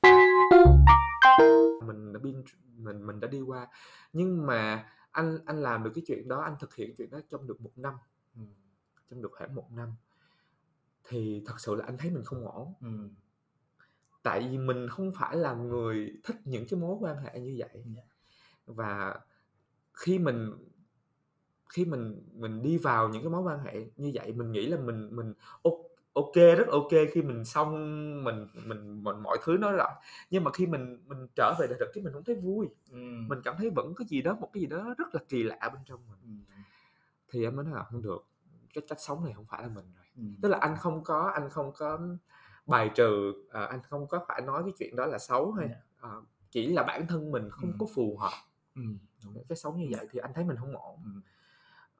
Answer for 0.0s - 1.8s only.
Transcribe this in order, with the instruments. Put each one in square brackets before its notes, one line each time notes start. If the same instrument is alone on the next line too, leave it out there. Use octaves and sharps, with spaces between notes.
[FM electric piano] F#4 G#5 C6 B6
F4 F#4 F5
C#2
A#5 D6
G5 C6 G6
E4 A#4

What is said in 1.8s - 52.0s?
mình đã been mình mình đã đi qua. Nhưng mà anh anh làm được cái chuyện đó, anh thực hiện chuyện đó trong được 1 năm. Ừm. Trong được khoảng 1 năm. Thì thật sự là anh thấy mình không ổn. Ừm. Tại vì mình không phải là người thích những cái mối quan hệ như vậy. Dạ. Và khi mình khi mình mình đi vào những cái mối quan hệ như vậy, mình nghĩ là mình mình ô kê, rất kê khi mình xong mình mình mình mọi thứ nó rõ. Nhưng mà khi mình mình trở về đời thực cái mình hông thấy vui. Ừm. Mình cảm thấy vẫn có gì đó một cái gì đó rất là kỳ lạ bên trong mình. Ừm. Thì anh mới nói là "Hông được, cái cách sống này hông phải là mình rồi." Ừm. Tức là anh không có anh không có bài trừ, ờ, anh không có phải nói cái chuyện đó là xấu hay Dạ. ờ, chỉ là bản thân mình không Ừm. có phù hợp Ừm, đúng. cái sống như Dạ. vậy thì anh thấy mình hông ổn. Ừm.